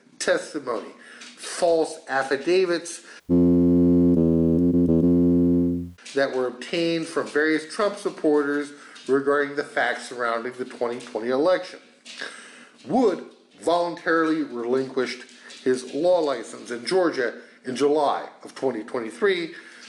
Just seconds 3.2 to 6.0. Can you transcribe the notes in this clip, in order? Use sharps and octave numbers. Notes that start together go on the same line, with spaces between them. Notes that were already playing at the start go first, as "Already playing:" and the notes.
F2
E2
F2
F2
E2
F2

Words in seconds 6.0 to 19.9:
that were obtained from various Trump supporters regarding the facts surrounding the 2020 election. Wood voluntarily relinquished his law license in Georgia in July of 2023,